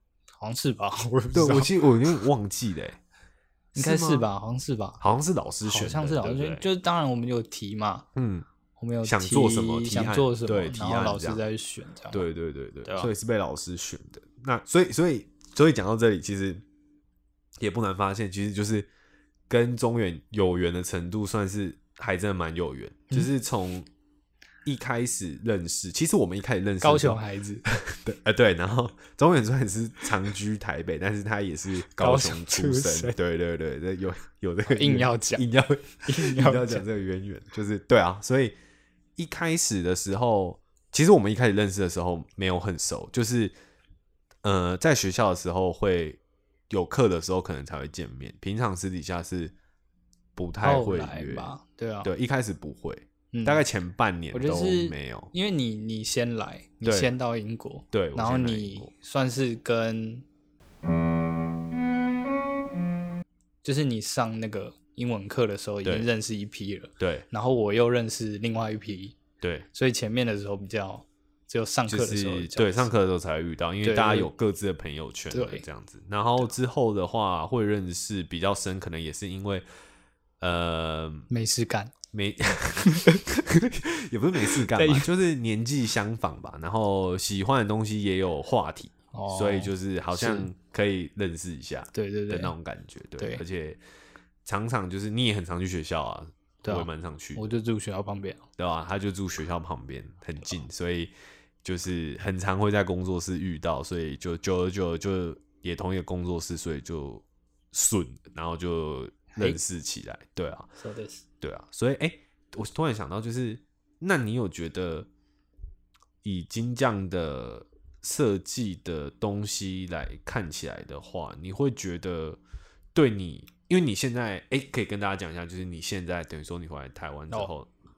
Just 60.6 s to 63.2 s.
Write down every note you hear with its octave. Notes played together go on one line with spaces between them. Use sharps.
E2
B3
C#4
F3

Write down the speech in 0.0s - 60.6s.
好像是吧？我也不对，知道我其实我有点忘记了、欸，应该是？吧？好像是吧？好像是老师选的，好像是老师选，就是当然我们有提嘛，嗯，我们有想提做什么想做什么，对提然后案老师再去选这样。对对对对，所以是被老师选的。那所以所以所以讲到这里，其实也不难发现，其实就是跟中原有缘的程度，算是还真的蛮有缘。嗯就是从一开始认识，其实我们一开始认识高雄孩子，对，呃对，然后中原虽然是长居台北，但是他也是高高雄雄出出生，对对对，这有有这个硬要讲。硬要硬硬要要讲。这个渊源，就是对啊，所以一开始的时候，其实我们一开始认识的时候没有很熟，就是呃，在学校的时候会有课的时候可能才会见面，平常私底下是不太会约，对啊，对，一开始不会，嗯。大概前半年都我觉得是没有，因为你你先来，你对。先到英国，对，我然后先来英你算是跟，